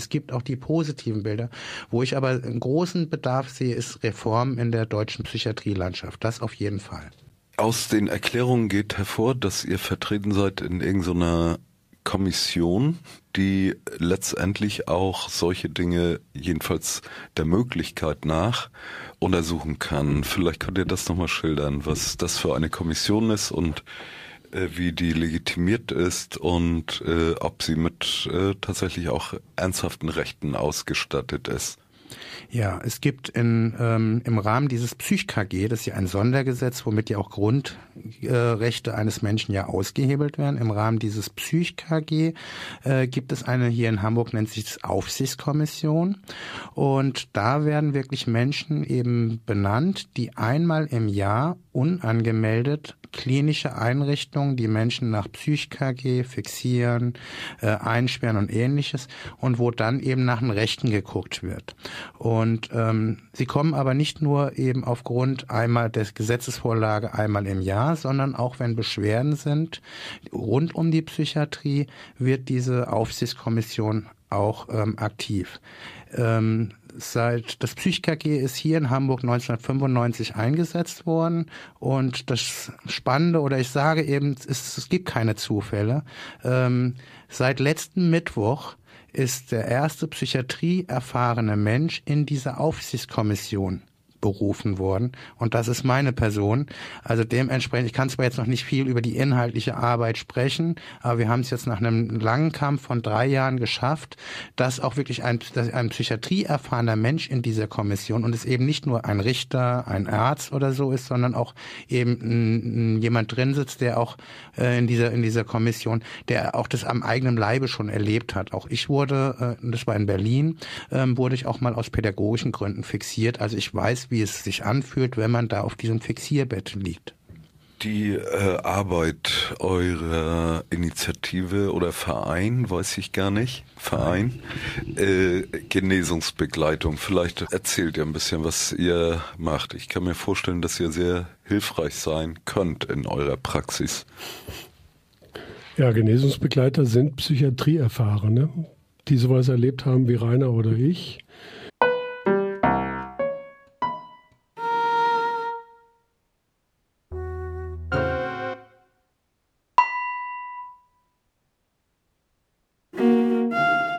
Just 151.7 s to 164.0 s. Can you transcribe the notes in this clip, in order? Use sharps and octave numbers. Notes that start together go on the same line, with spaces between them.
B4
G3
C2
C#5
B5
A#4
E2 F#4
A2 C#3 C4 F#4 C5 F6
B5
A#3 F#4
F5